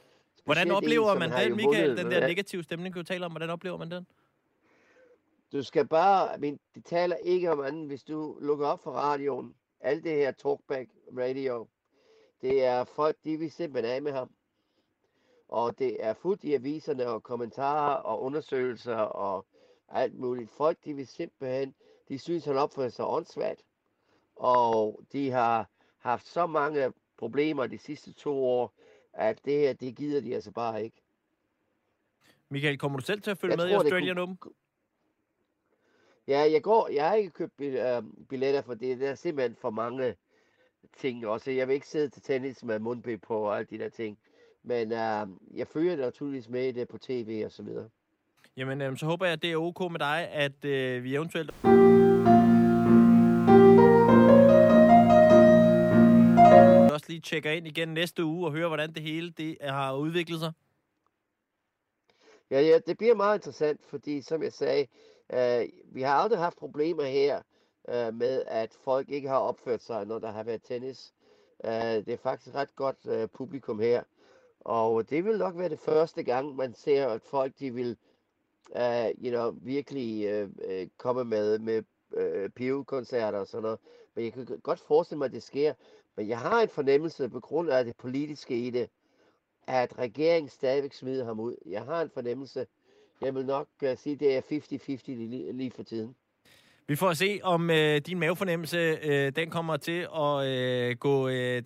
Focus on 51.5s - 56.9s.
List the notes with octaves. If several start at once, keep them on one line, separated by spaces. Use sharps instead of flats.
A#2 F3 G4
A#2 F3 F4
A#2 F3
A#2 F3 G4
A#4
A#2 F3 C5
C#5
D#5
A#2 F3 D#5
F5
D#5
A#2 F3 D#5
A#2 F3
F5
D#5
A#2 F3 C#5